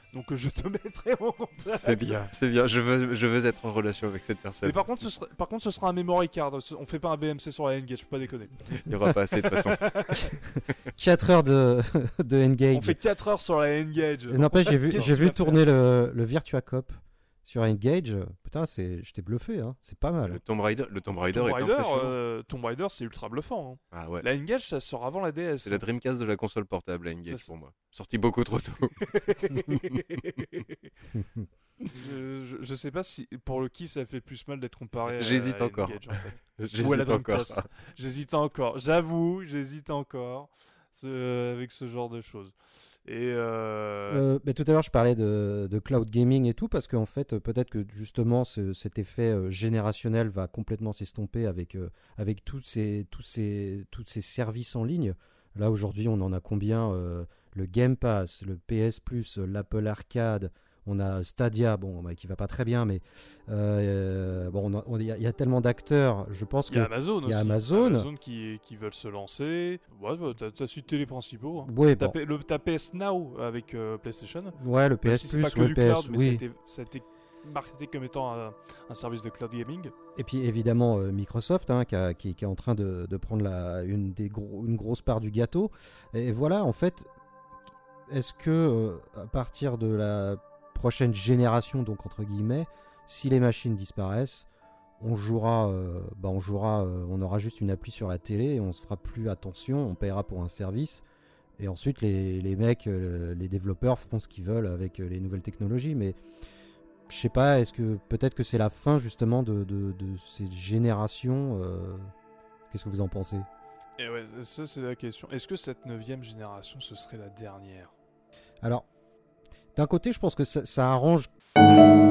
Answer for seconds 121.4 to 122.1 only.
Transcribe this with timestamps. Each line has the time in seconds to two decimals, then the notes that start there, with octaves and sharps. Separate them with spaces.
121.56 G#2 D#3 A3 F#5
121.77 E5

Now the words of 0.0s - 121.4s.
donc euh, je te mettrai en contact. c'est bien, c'est bien, je veux, je veux être en relation avec cette personne. Mais par contre, ce sera, par contre, ce sera un memory card, on fait pas un BMC sur la N-Gage, faut pas déconner. Il n'y aura pas assez de toute façon. 4 heures de de N-Gage. On fait 4 heures sur la N-Gage. N'empêche, j'ai vu, j'ai vu tourner le, le Virtua Cop sur Engage. Putain, c'est, j'étais bluffé, hein. C'est pas mal. Le Tomb Raider, le Tomb Raider Tomb est Raider, impressionnant. euh, Tomb Raider, c'est ultra bluffant. hein. Ah ouais. La N-Gage, ça sort avant la DS. C'est la Dreamcast de la console portable, la Engage Ça, pour moi. Sorti beaucoup trop tôt. je, je- je sais pas si pour le qui ça fait plus mal d'être comparé. à J'hésite la encore. En fait. J'hésite encore. J'hésite encore. J'avoue, j'hésite encore ce- avec ce genre de choses. Euh, Euh, tout à l'heure, je parlais de, cloud gaming et tout, parce qu'en fait, peut-être que justement, ce- cet effet euh, générationnel va complètement s'estomper avec, avec tous, ces, tous, ces, tous ces services en ligne. Là, aujourd'hui, on en a combien Le Game Pass, le PS Plus, l'Apple Arcade, on a Stadia, bon, bah, qui va pas très bien, mais euh, bon, il y, a- il y a tellement d'acteurs, je pense il y a que. Amazon il y a aussi. Amazon. qui, qui veulent se lancer. Ouais, bah, t'as as cité les principaux. hein. Ouais, T'as bon. P- le t'as PS Now avec euh, PlayStation. ouais, le Même PS si c'est Plus, pas que du PS, cloud, mais oui. ça a été marketé comme étant un, un service de cloud gaming. Et puis évidemment euh, Microsoft hein, qui, a- qui- qui est en train de, de prendre la, une, des gros, une grosse part du gâteau. Et, voilà, en fait, est-ce que euh, à partir de la prochaine génération, donc entre guillemets, si les machines disparaissent, on jouera, euh, bah, on jouera, euh, on aura juste une appli sur la télé et on se fera plus attention, on paiera pour un service. Et ensuite, les, les mecs, euh, les développeurs feront ce qu'ils veulent avec les nouvelles technologies. Mais je sais pas, est-ce que peut-être que c'est la fin justement de, de, de cette génération euh, Qu'est-ce que vous en pensez? Et ouais, ça c'est la question. Est-ce que cette neuvième génération, ce serait la dernière? Alors, d'un côté, je pense que ça, ça arrange